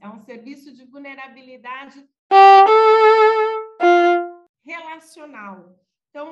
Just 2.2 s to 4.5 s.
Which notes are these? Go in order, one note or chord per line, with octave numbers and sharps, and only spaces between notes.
G4
A4
F4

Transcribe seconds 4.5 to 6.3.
relacional. Então,